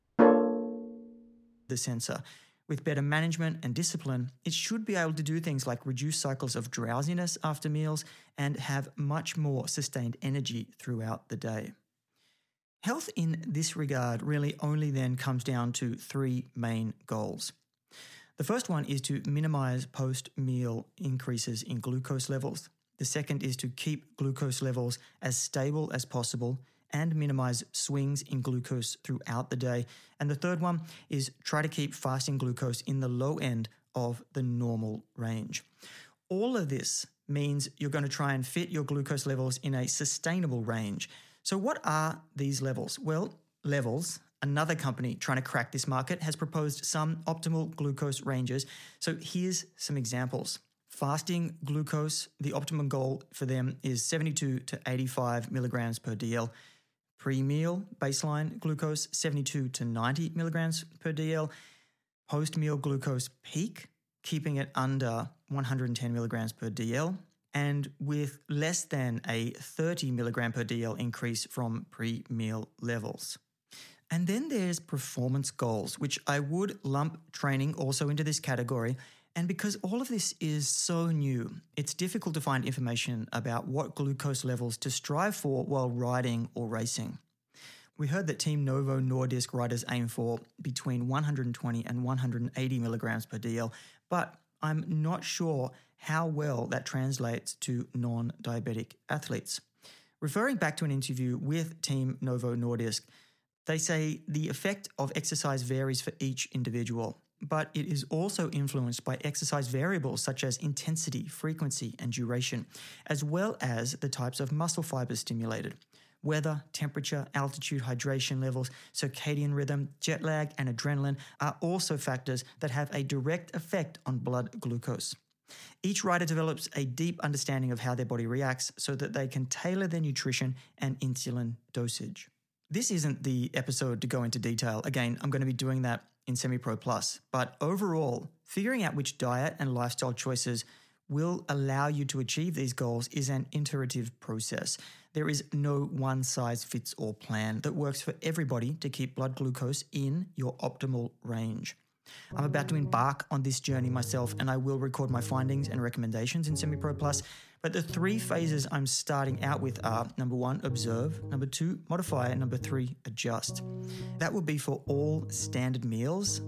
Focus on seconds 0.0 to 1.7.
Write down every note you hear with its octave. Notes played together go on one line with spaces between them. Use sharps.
A#3 D4 F4 A4 C#5